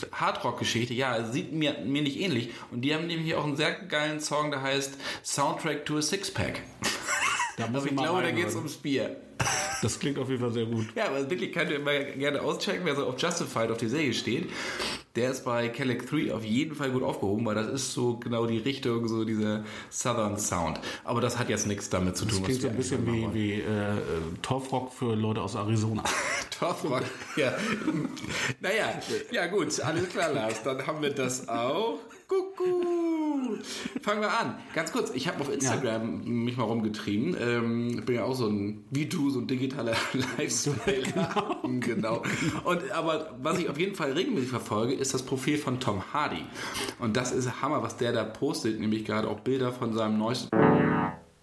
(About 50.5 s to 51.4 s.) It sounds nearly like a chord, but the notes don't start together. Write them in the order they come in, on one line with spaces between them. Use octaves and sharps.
A2 F#3 D3 E2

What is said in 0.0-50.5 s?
Hardrock Geschichte. Ja, sieht mir, mir nicht ähnlich. Und die haben nämlich auch einen sehr geilen Song, der heißt Soundtrack to a Sixpack. Da muss Also ich mal glaube, da reinhören. geht's ums Bier. Das klingt auf jeden Fall sehr gut. Ja, aber wirklich könnt ihr immer gerne auschecken, wer so auf Justified auf die Serie steht. Der ist bei Cadillac 3 auf jeden Fall gut aufgehoben, weil das ist so genau die Richtung, so dieser Southern Sound. Aber das hat jetzt nichts damit zu tun, Das klingt so ein bisschen wie, wie äh, Torfrock für Leute aus Arizona. Torfrock. Ja. naja, ja gut, alles klar, Lars. Dann haben wir das auch. Kuckuck. Fangen wir an. Ganz kurz, ich habe auf Instagram mich mal rumgetrieben. Ähm, ich bin ja auch so ein, wie du, so ein digitaler Lifestyle. genau. Und aber was ich auf jeden Fall regelmäßig verfolge, ist das Profil von Tom Hardy. Und das ist Hammer, was der da postet, nämlich gerade auch Bilder von seinem neuesten